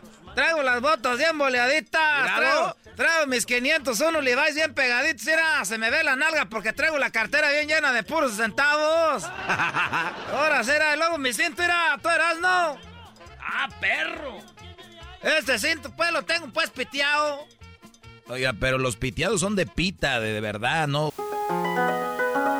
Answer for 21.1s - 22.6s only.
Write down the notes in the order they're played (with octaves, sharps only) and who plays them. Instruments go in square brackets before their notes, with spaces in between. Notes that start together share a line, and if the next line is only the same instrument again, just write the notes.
[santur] G#4
G#5
F3
B5
B3
D#5
G#5
B4
C#4
D#5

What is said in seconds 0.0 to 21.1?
Traigo las botas bien boleaditas. Traigo, traigo mis 501 Levi's bien pegaditos. Mira, se me ve la nalga porque traigo la cartera bien llena de puros centavos. Ahora será, y luego mi cinto, mira, tú eras, ¿no? ¡Ah, perro! Este cinto, pues, lo tengo, pues, piteado. Oiga, pero los piteados son de pita, de, de verdad, ¿no?